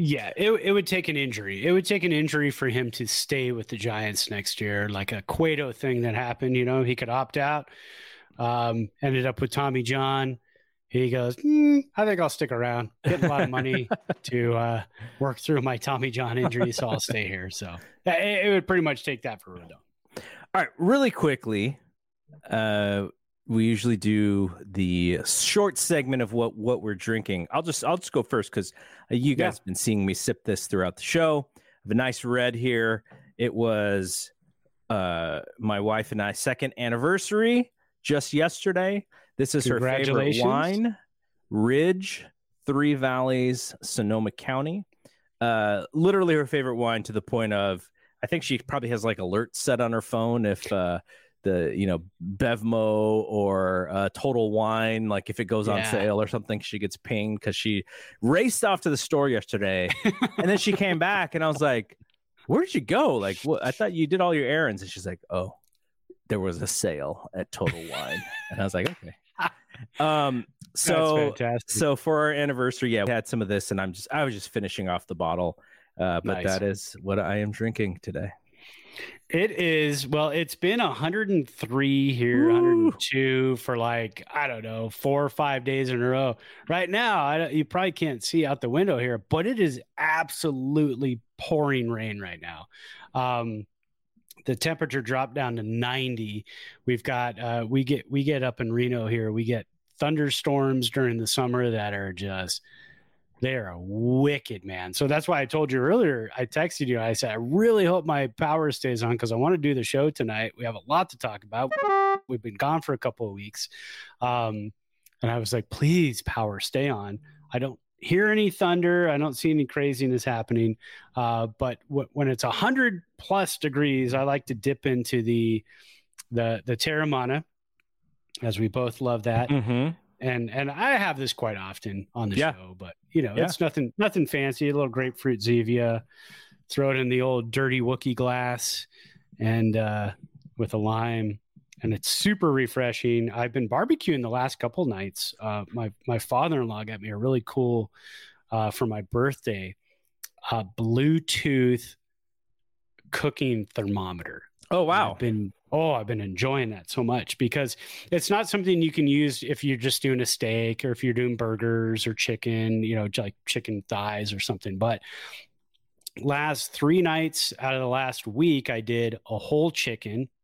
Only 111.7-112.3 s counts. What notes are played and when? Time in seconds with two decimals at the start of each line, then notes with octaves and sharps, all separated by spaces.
111.72 D#5
111.77 C#5
111.83 G#4
111.88 G4